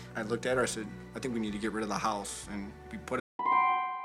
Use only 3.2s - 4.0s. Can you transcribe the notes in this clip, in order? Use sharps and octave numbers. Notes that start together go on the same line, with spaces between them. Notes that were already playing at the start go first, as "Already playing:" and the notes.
B5
C6
G5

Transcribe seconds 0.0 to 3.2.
I looked at her. I said, "I think we need to get rid of the house." And we put